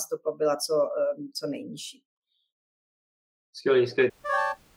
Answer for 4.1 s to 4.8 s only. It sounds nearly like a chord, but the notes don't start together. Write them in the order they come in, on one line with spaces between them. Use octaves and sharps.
D5 C#5 G5 A5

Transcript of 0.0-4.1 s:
stopa byla co, co nejnižší. Skvělý, skvělý.